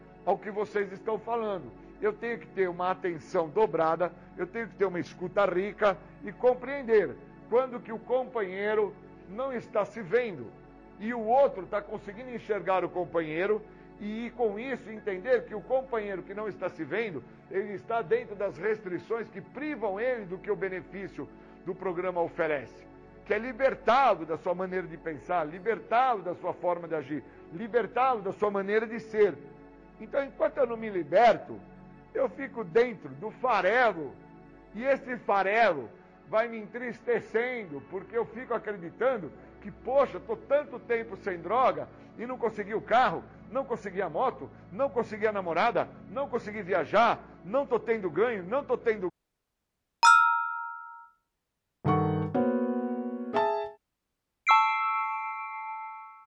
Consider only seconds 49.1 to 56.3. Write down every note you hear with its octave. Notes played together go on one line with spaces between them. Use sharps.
A#5 E6 F6
G2 D#3 A4 F#5 C#6
A#3 B3 F#4 C5 C#5
G#4 E5 G#5 A5
A5 C#6 E6 C7 D7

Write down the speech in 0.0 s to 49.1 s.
ao que vocês estão falando. Eu tenho que ter uma atenção dobrada, eu tenho que ter uma escuta rica e compreender quando que o companheiro não está se vendo. E o outro está conseguindo enxergar o companheiro e com isso entender que o companheiro que não está se vendo, ele está dentro das restrições que privam ele do que o benefício do programa oferece, que é libertá-lo da sua maneira de pensar, libertá-lo da sua forma de agir, libertá-lo da sua maneira de ser. Então, enquanto eu não me liberto, eu fico dentro do farelo, e esse farelo vai me entristecendo, porque eu fico acreditando que, poxa, estou tanto tempo sem droga e não consegui o carro, não consegui a moto, não consegui a namorada, não consegui viajar, não estou tendo ganho, não estou tendo